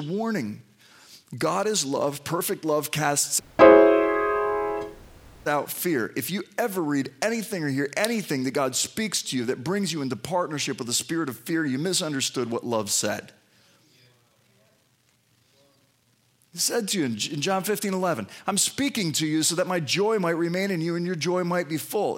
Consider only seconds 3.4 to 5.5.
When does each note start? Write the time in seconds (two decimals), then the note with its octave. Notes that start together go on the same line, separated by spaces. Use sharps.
3.59 E4 F#4 G#4 C5 C#5